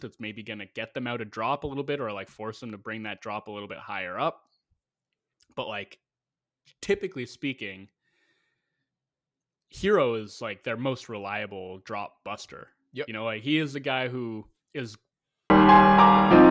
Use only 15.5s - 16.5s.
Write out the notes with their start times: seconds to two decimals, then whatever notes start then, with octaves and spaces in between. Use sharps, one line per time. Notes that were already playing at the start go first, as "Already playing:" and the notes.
Already playing: D#2 D#3 G3 G#5 C6
15.69 G#5 C6
15.98 A#5 D6
16.30 F3 C4 D#4